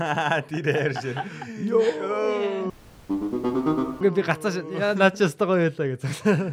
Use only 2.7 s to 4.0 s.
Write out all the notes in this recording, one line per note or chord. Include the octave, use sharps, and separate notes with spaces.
G2
G#2
B2
B2
C3
D#3
C3